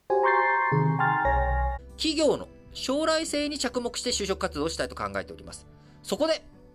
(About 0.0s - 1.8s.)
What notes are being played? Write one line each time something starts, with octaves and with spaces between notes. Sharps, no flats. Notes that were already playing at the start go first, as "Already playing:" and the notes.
F#4 G4 C5 G#5
A#5 C6 C#6 G6 A6 C7
C3 D#3 G#4
G5 G#5 A#5 C6 F6 A6
B1 C#5 G#5 A#6